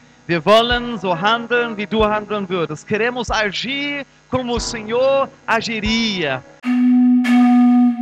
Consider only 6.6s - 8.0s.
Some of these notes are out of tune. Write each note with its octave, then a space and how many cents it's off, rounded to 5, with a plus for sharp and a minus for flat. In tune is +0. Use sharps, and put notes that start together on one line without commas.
B3 +10
B3 -15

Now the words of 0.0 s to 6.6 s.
Wir wollen so handeln, wie du handeln würdest. Queremos agir como o Senhor agiria.